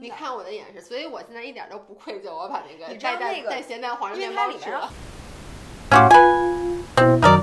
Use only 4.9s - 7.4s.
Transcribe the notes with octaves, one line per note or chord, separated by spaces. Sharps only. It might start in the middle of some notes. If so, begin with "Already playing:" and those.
A2 C#4 F#4 G4 F5 C6
F4 B4 G#5
B2 C4 E4
F#2 D#3 F#3 D#4 A#4 D5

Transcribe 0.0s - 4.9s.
你看我的眼神，所以我现在一点都不愧疚，我把那个你知道带那个带咸蛋黄的因为面包吃它里面有。